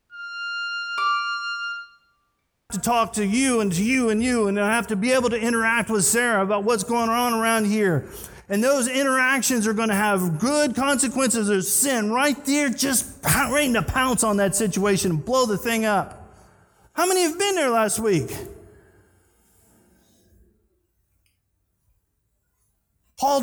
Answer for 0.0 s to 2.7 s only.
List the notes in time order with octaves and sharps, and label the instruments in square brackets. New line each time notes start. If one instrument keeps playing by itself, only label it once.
[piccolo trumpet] F6
[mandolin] D6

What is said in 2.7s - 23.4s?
to talk to you and to you and you, and I have to be able to interact with Sarah about what's going on around here. And those interactions are going to have good consequences. There's sin right there, just ready to pounce on that situation and blow the thing up. How many have been there last week? Paul